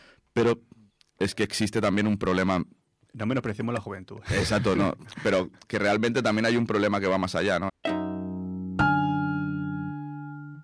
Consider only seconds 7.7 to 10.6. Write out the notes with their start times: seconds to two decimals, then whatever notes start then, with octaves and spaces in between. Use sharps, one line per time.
7.85 F#2 D#4 E5
8.79 D3 G#5 F6